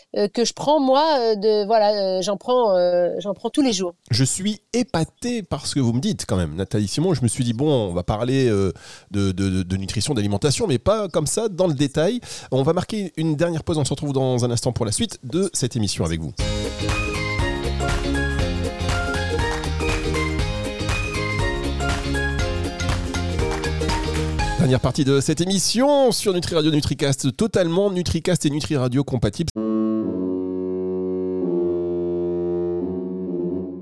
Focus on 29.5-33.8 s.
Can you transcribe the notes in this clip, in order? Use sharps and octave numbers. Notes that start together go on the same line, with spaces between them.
A2
F#2
F2
F#2
F2
F2
F#2